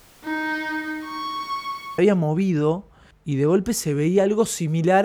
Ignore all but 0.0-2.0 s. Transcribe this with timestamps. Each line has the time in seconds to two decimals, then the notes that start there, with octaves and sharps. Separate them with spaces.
0.25 D#4
1.04 C#6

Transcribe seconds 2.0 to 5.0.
había movido y de golpe se veía algo similar